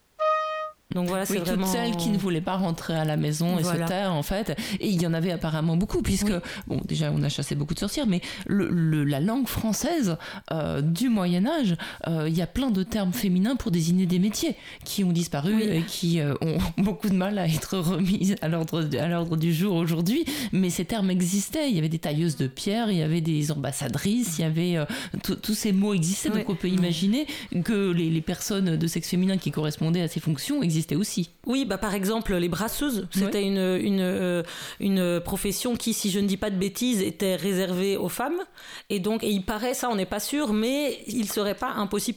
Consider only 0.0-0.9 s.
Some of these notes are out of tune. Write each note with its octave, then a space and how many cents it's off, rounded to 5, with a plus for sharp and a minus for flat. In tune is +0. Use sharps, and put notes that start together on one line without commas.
D#5 +5